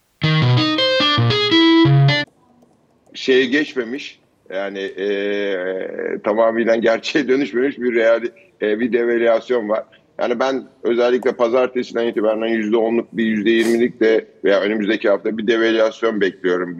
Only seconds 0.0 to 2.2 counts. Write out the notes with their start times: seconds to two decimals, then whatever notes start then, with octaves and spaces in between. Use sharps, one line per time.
0.24 D#3
0.42 B2
0.57 D#4
0.78 C5
1.00 D4
1.18 A#2
1.30 G#4
1.51 E4
1.85 C#3
2.08 D4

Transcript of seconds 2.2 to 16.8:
şeye geçmemiş yani e, tamamen gerçeğe dönüşmemiş bir real e, bir devalüasyon var. Yani ben özellikle pazartesiden itibaren %10'luk bir %20'lik de veya önümüzdeki hafta bir devalüasyon bekliyorum.